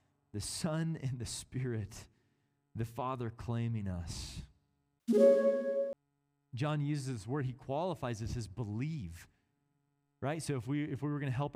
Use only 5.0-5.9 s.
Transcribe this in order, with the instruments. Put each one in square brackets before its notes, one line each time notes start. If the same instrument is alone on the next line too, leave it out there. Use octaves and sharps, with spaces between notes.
[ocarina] A#3
G#4
C#5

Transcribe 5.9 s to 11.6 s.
John uses this word, he qualifies this as believe. Right? So if we if we were going to help